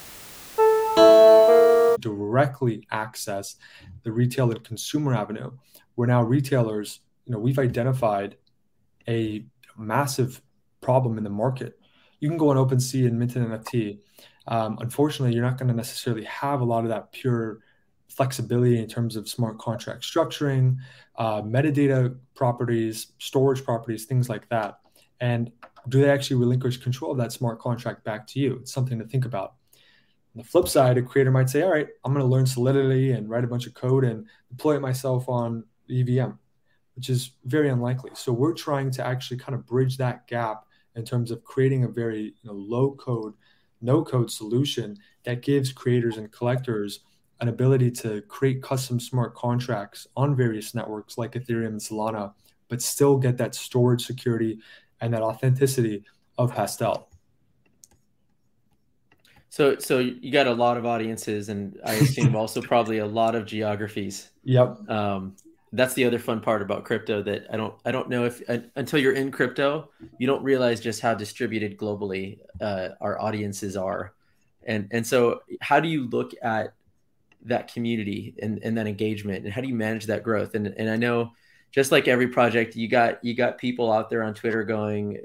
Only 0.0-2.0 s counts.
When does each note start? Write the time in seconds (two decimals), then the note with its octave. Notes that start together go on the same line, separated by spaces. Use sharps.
0.58 A4
0.97 A3 E4
1.48 A#3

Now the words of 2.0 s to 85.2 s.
directly access the retail and consumer avenue, We're now retailers, you know, we've identified a massive problem in the market. You can go on OpenSea and mint an NFT um, unfortunately, you're not going to necessarily have a lot of that pure flexibility in terms of smart contract structuring, uh, metadata properties, storage properties, things like that. And do they actually relinquish control of that smart contract back to you? It's something to think about. On the flip side, a creator might say, all right, I'm going to learn Solidity and write a bunch of code and deploy it myself on EVM, which is very unlikely. So we're trying to actually kind of bridge that gap in terms of creating a very you know, low code, no code solution that gives creators and collectors an ability to create custom smart contracts on various networks like Ethereum and Solana, but still get that storage security and that authenticity of Pastel. So, so you got a lot of audiences, and I assume also probably a lot of geographies. Yep. Um, that's the other fun part about crypto that I don't I don't know if uh, until you're in crypto, you don't realize just how distributed globally uh, our audiences are, and and so how do you look at that community and, and that engagement and how do you manage that growth and and I know just like every project you got you got people out there on Twitter going